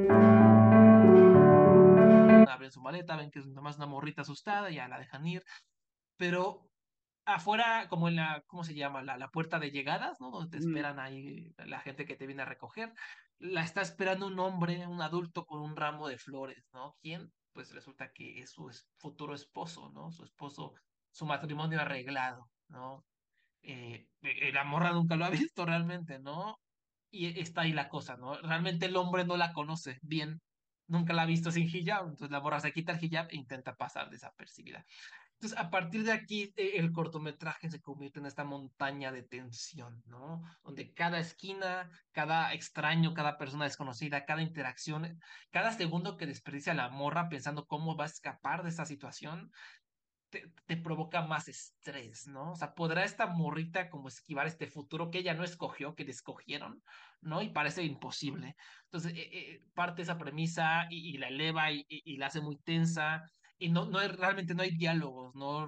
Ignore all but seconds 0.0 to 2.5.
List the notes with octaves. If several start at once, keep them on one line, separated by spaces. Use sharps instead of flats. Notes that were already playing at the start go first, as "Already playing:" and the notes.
Already playing: G3
A2
A2
A3
F#3
D3
F#3
A3
A3